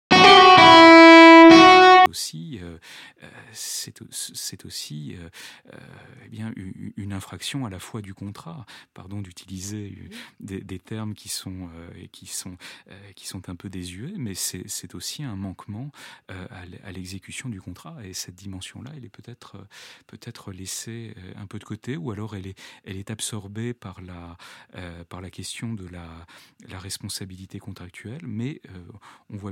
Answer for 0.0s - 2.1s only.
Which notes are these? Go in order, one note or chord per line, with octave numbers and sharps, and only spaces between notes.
F#4
G4
F#4
E4
F#4